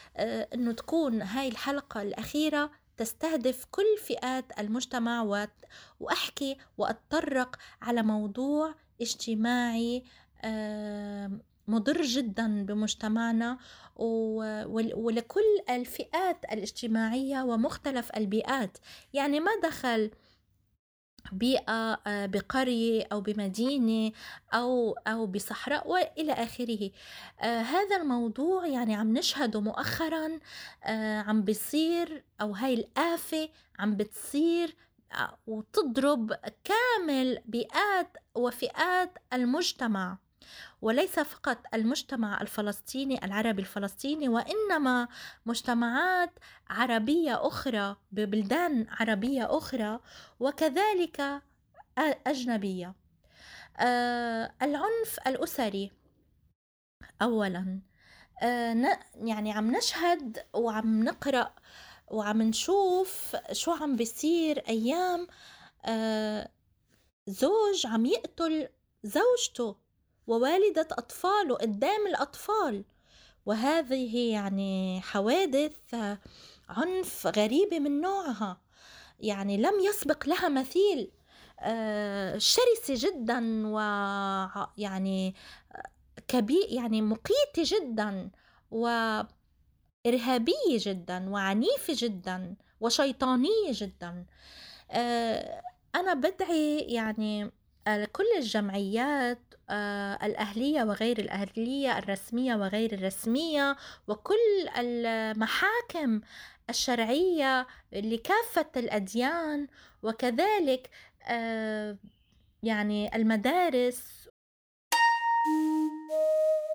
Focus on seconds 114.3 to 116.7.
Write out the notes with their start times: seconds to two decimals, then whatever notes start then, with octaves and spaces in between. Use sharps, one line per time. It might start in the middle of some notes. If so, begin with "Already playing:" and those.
114.92 A#5
115.46 D#4
116.10 D#5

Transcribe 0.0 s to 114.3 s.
آه، أنه تكون هاي الحلقة الأخيرة تستهدف كل فئات المجتمع وأحكي وأتطرق على موضوع اجتماعي مضر جدا بمجتمعنا ولكل الفئات الاجتماعية ومختلف البيئات. يعني ما دخل بيئة آه، بقرية أو بمدينة أو أو بصحراء وإلى آخره. آه هذا الموضوع يعني عم نشهده مؤخرا آه عم بيصير أو هاي الآفة عم بتصير وتضرب كامل بيئات وفئات المجتمع. وليس فقط المجتمع الفلسطيني العربي الفلسطيني وإنما مجتمعات عربية أخرى ببلدان عربية أخرى وكذلك أجنبية. آه العنف الأسري اولا. آه يعني عم نشهد وعم نقرأ وعم نشوف شو عم بيصير أيام آه زوج عم يقتل زوجته. ووالدة أطفاله قدام الأطفال. وهذه يعني حوادث عنف غريبة من نوعها. يعني لم يسبق لها مثيل آه، شرسة جدا ويعني كبير يعني مقيتة جدا وإرهابية جدا وعنيفة جدا وشيطانية جدا. آه، أنا بدعي يعني كل الجمعيات آه، الأهلية وغير الأهلية الرسمية وغير الرسمية وكل المحاكم الشرعية لكافة الأديان وكذلك آه، يعني المدارس